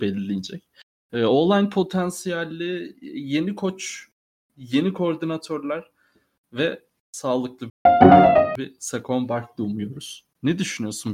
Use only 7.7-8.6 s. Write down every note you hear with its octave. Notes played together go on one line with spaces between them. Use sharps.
F5
F#1 F#2 D3 F#3 F#5
F5
E5
D#5